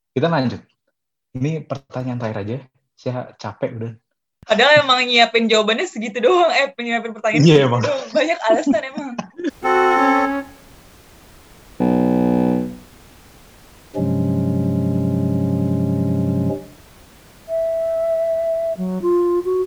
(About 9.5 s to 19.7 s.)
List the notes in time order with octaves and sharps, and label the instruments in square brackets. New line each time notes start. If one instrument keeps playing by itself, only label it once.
[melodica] C4 A4 [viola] F#4
[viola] C#4
[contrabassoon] B1
[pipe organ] G2 C3 F3 F#3 G#3 C#4
[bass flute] E5
F#3
F4
F#4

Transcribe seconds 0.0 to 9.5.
Kita lanjut. Ini pertanyaan terakhir aja. Saya capek udah. Padahal emang nyiapin jawabannya segitu doang eh nyiapin pertanyaan Iya, segitu emang. doang. banyak alasan emang